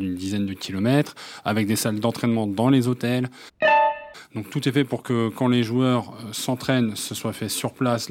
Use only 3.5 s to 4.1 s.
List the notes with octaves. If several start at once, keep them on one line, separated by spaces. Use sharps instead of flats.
D5 D#5 A5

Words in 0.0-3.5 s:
d'une dizaine de kilomètres, avec des salles d'entraînement dans les hôtels.